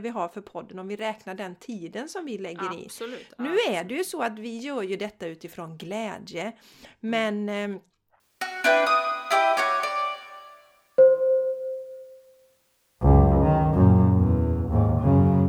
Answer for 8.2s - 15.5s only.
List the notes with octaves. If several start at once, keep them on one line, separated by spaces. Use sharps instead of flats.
F#4
D4 E4 B4 G5
D#6
E4 G4 D5 D#5
F#4 C#5 D6
D5
C5
C#2 F#2
D#3
F#2 A#2
E2
D#2 G#2
F#2 C#3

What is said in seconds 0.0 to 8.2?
vi har för podden om vi räknar den tiden som vi lägger Absolut, i. Nu är det ju så att vi gör ju detta utifrån glädje glädje. Men, eh,